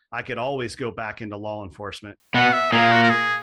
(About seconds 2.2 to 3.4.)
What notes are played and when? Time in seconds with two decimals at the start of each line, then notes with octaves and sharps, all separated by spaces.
2.34 B2 B3 F#5
2.53 E5
2.72 A#2 A#3 G#4
2.92 F#4
3.03 A#4
3.10 G#4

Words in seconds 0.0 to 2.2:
I could always go back into law enforcement.